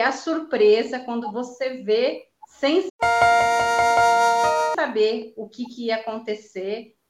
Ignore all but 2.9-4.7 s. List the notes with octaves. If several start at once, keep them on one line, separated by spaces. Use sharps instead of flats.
A#4 F5
F5
F5
F5
F5
F5
D#5